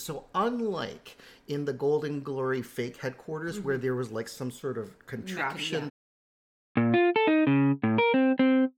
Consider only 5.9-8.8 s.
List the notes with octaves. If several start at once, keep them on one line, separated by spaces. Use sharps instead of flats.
A#2
F4
A4
D#4
C#3
A2
A#4
C4
C4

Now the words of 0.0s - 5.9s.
So unlike in the Golden Glory fake headquarters where there was like some sort of contraption yeah.